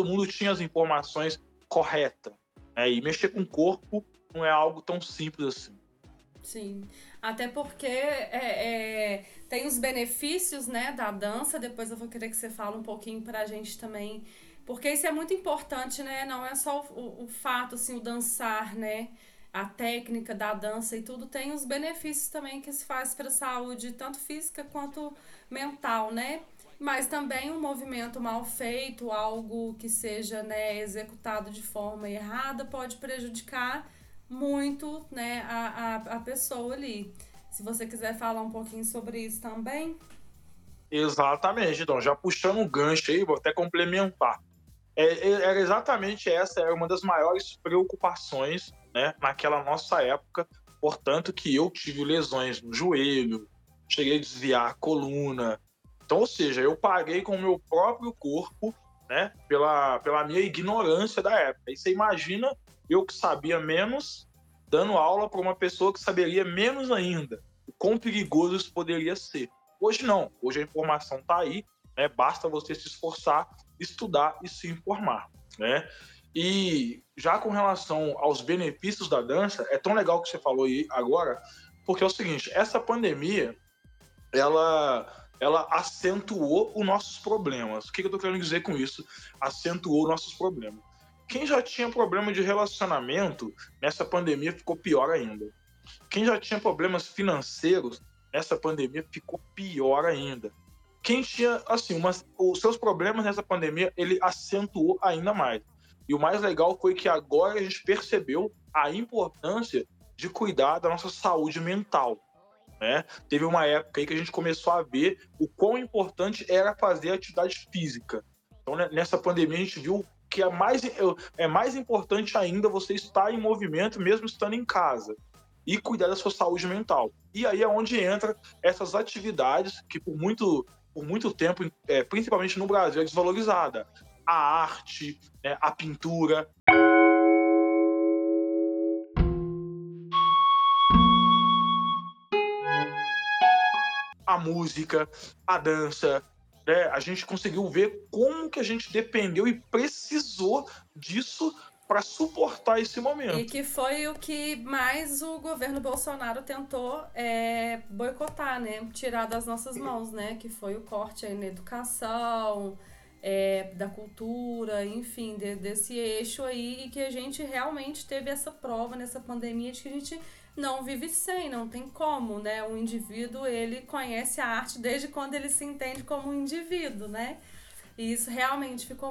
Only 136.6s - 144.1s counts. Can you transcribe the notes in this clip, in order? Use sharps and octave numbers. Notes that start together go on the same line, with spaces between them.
E4 G#4 C#5 F#5 C6 F#6
E3 F4
C#6
F3 A#3
G#4
D3 B4 G#5
G#5
F#5 A5
C#6